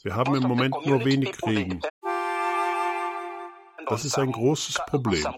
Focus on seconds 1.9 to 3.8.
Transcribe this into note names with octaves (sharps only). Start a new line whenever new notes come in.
F4 G4 A5 D6